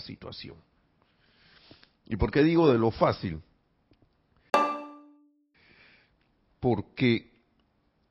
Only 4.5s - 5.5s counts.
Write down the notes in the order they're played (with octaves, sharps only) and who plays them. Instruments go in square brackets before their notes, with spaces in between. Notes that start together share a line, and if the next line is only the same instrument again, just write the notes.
[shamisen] D4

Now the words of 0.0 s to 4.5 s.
situación. ¿Y por qué digo de lo fácil?